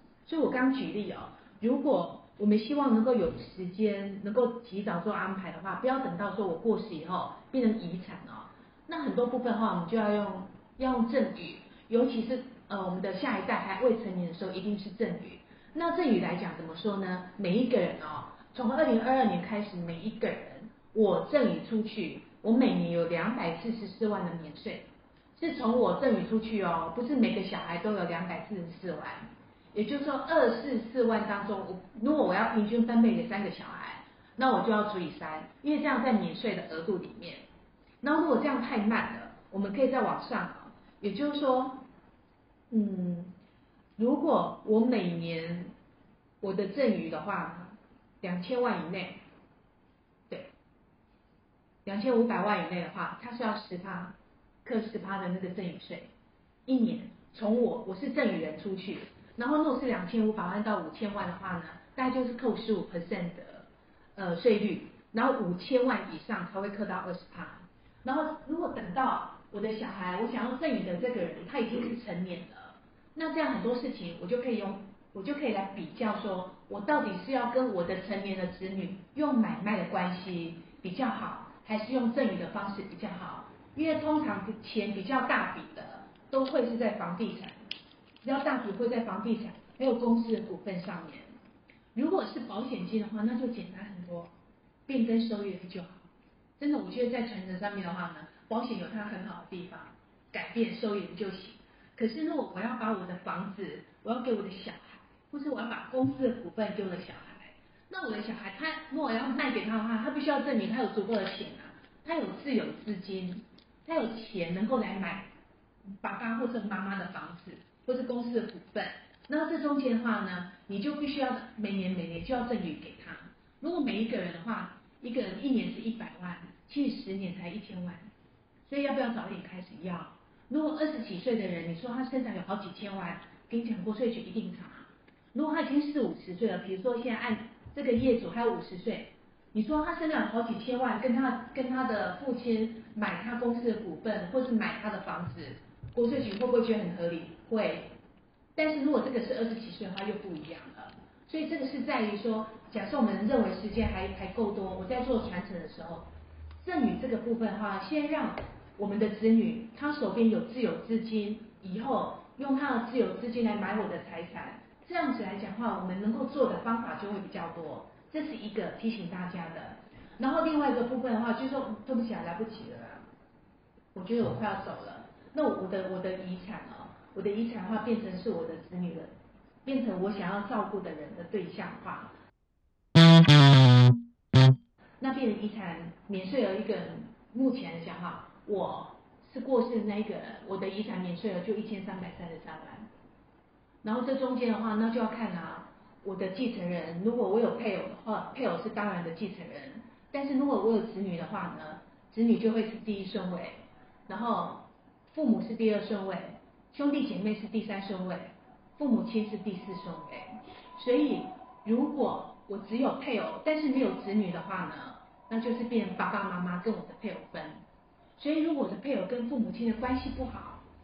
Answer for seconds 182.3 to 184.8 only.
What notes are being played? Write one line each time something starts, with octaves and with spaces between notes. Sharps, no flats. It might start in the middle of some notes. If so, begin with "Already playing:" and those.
E3
D3
C#3
C3
B2
C3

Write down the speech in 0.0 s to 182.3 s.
所以我刚举例哦，如果我们希望能够有时间，能够及早做安排的话，不要等到说我过世以后变成遗产哦。那很多部分的话，我们就要用要用赠与，尤其是呃我们的下一代还未成年的时候，一定是赠与。那赠与来讲怎么说呢？每一个人哦，从二零二二年开始，每一个人我赠与出去，我每年有两百四十四万的免税，是从我赠与出去哦，不是每个小孩都有两百四十四万。也就是说，二四四万当中，如果我要平均分配给三个小孩，那我就要除以三，因为这样在免税的额度里面。那如果这样太慢了，我们可以再往上。也就是说，嗯，如果我每年我的赠与的话，两千万以内，对，两千五百万以内的话，它是要十趴，克十趴的那个赠与税，一年从我我是赠与人出去。然后，如果是两千五百万到五千万的话呢，大概就是扣十五 percent 的 呃税率，然后五千万以上才会扣到二十趴。然后，如果等到我的小孩，我想要赠与的这个人他已经是成年了，那这样很多事情我就可以用，我就可以来比较，说我到底是要跟我的成年的子女用买卖的关系比较好，还是用赠与的方式比较好？因为通常钱比较大笔的都会是在房地产。比较大笔会在房地产还有公司的股份上面。如果是保险金的话，那就简单很多，变更收益就好。真的，我觉得在传承上面的话呢，保险有它很好的地方，改变收益就行。可是如果我要把我的房子，我要给我的小孩，或是我要把公司的股份给我的小孩，那我的小孩他如果要卖给他的话，他必须要证明他有足够的钱啊，他有自有资金，他有钱能够来买爸爸或者妈妈的房子。或是公司的股份，那这中间的话呢，你就必须要每年每年就要赠与给他。如果每一个人的话，一个人一年是一百万，其实十年才一千万，所以要不要早点开始要？如果二十几岁的人，你说他身上有好几千万，跟你讲，国税局一定查。如果他已经四五十岁了，比如说现在按这个业主还有五十岁，你说他身上有好几千万，跟他跟他的父亲买他公司的股份，或是买他的房子。国税局会不会觉得很合理？会，但是如果这个是二十几岁的话，又不一样了。所以这个是在于说，假设我们认为时间还还够多，我在做传承的时候，赠与这个部分的话，先让我们的子女他手边有自有资金，以后用他的自有资金来买我的财产，这样子来讲话，我们能够做的方法就会比较多。这是一个提醒大家的。然后另外一个部分的话，就是说对不起啊，来不及了，我觉得我快要走了。那我的我的遗产啊，我的遗产的话变成是我的子女的，变成我想要照顾的人的对象化，